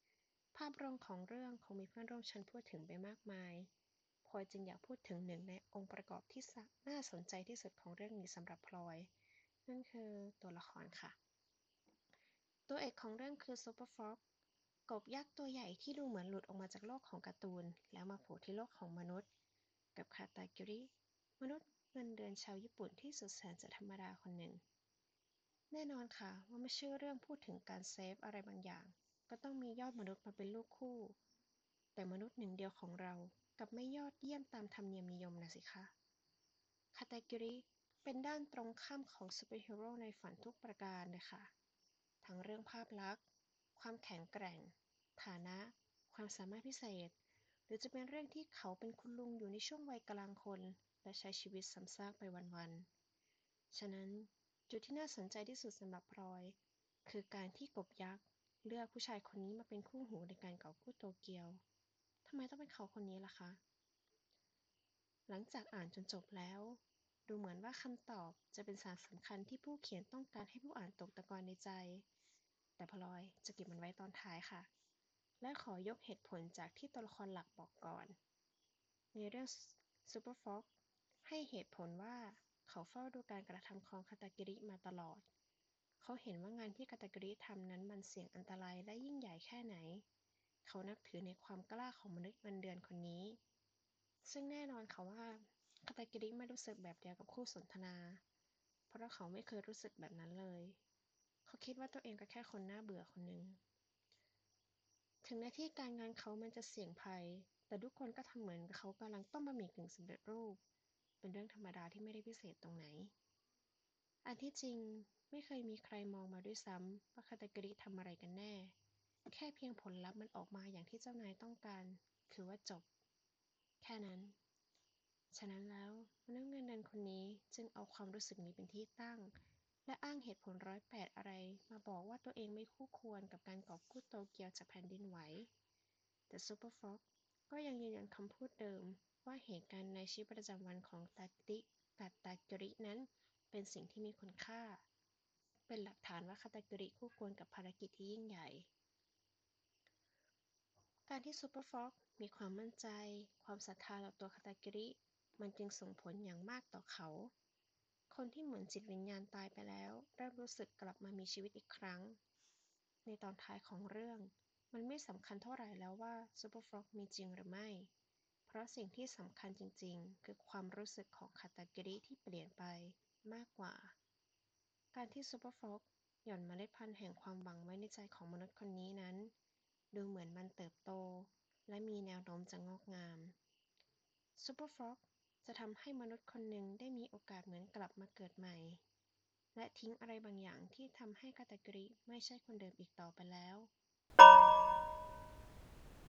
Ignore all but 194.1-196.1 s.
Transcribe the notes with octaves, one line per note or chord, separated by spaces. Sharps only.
C#5 D#5 A#5 B5 D6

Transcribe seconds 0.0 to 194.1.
ภาพรวมของเรื่องคงมีเพื่อนร่วมชั้นพูดถึงไปมากมายพลอยจึงอยากพูดถึงหนึ่งในองค์ประกอบที่น่าสนใจที่สุดของเรื่องนี้สำหรับพลอยนั่นคือตัวละครค่ะ ตัวเอกของเรื่องคือ Super Frog ก กบยักษ์ตัวใหญ่ที่ดูเหมือนหลุดออกมาจากโลกของการ์ตูน แล้วมาโผล่ที่โลกของมนุษย์กับคาตากิริมนุษย์เงินเดือนชาวญี่ปุ่นที่สุดแสนจะธรรมดาคนหนึ่งแน่นอนค่ะว่าไม่เชื่อเรื่องพูดถึงการเซฟอะไรบางอย่างก็ต้องมียอดมนุษย์มาเป็นลูกคู่แต่มนุษย์หนึ่งเดียวของเรากลับไม่ยอดเยี่ยมตามธรรมเนียมนิยมนะสิคะคาตากิริเป็นด้านตรงข้ามของซูเปอร์ฮีโร่ในฝันทุกประการเลยค่ะทั้งเรื่องภาพลักษณ์ความแข็งแกร่งฐานะความสามารถพิเศษหรือจะเป็นเรื่องที่เขาเป็นคุณลุงอยู่ในช่วงวัยกลางคนและใช้ชีวิตซ้ำซากไปวันๆ ฉะนั้นจุดที่น่าสนใจที่สุดสำหรับพลอยคือการที่กบยักษ์เลือกผู้ชายคนนี้มาเป็นคู่หูในการก่อกู้โตเกียวทำไมต้องเป็นเขาคนนี้ล่ะคะหลังจากอ่านจนจบแล้วดูเหมือนว่าคำตอบจะเป็นสารสำคัญที่ผู้เขียนต้องการให้ผู้อ่านตกตะกอนในใจแต่พลอยจะเก็บมันไว้ตอนท้ายค่ะและขอยกเหตุผลจากที่ตัวละครหลักบอกก่อนในเรื่อง Super Fox ให้เหตุผลว่าเขาเฝ้าดูการกระทำของคาตากิริมาตลอดเขาเห็นว่างานที่คาตากิริทำนั้นมันเสี่ยงอันตรายและยิ่งใหญ่แค่ไหนเขานับถือในความกล้าของมนุษย์เงินเดือนคนนี้ซึ่งแน่นอนเขาว่าคาตากิริไม่รู้สึกแบบเดียวกับคู่สนทนาเพราะเขาไม่เคยรู้สึกแบบนั้นเลยเขาคิดว่าตัวเองก็แค่คนน่าเบื่อคนหนึ่งถึงหน้าที่การงานเขามันจะเสี่ยงภัยแต่ทุกคนก็ทำเหมือนเขากำลังต้มบะหมี่กึ่งสำเร็จรูปเป็นเรื่องธรรมดาที่ไม่ได้พิเศษตรงไหนอันที่จริงไม่เคยมีใครมองมาด้วยซ้ำว่าคาตากริทำอะไรกันแน่แค่เพียงผลลัพธ์มันออกมาอย่างที่เจ้านายต้องการคือว่าจบแค่นั้นฉะนั้นแล้วมนุษย์เงินเดือนคนนี้จึงเอาความรู้สึกนี้เป็นที่ตั้งและอ้างเหตุผลร้อยแปดอะไรมาบอกว่าตัวเองไม่คู่ควรกับการกอบกู้โตเกียวจากแผ่นดินไหว แต่ Super Frog ก็ยังยืนยันคำพูดเดิมว่าเหตุการณ์ในชีวิตประจำวันของตาติกัตตากรินั้นเป็นสิ่งที่มีคุณค่าเป็นหลักฐานว่าคาตากิริคู่ควรกับภารกิจที่ยิ่งใหญ่ การที่ Super Frog มีความมั่นใจ ความศรัทธาต่อตัวคาตากิริมันจึงส่งผลอย่างมากต่อเขาคนที่เหมือนจิตวิญญาณตายไปแล้วเริ่มรู้สึกกลับมามีชีวิตอีกครั้งในตอนท้ายของเรื่อง มันไม่สำคัญเท่าไหร่แล้วว่า Super Frog มีจริงหรือไม่ เพราะสิ่งที่สำคัญจริง ๆ คือความรู้สึกของคาตากิริที่เปลี่ยนไปมากกว่า การที่ Super Frog หย่อนเมล็ดพันธุ์แห่งความหวังไว้ในใจของมนุษย์คนนี้นั้นดูเหมือนมันเติบโตและมีแนวโน้มจะงอกงาม Super Frog จะทำให้มนุษย์คนหนึ่งได้มีโอกาสเหมือนกลับมาเกิดใหม่และทิ้งอะไรบางอย่างที่ทำให้คาตากิริไม่ใช่คนเดิมอีกต่อไปแล้ว